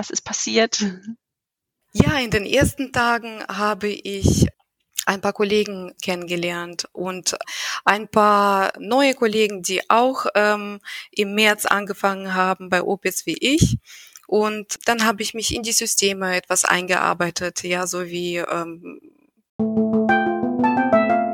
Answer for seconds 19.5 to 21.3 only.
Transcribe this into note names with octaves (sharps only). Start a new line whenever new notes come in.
A3
A3
A3
F4 G5
F4
B3
B3 A5
C4 G5
A3 E5
F4 F5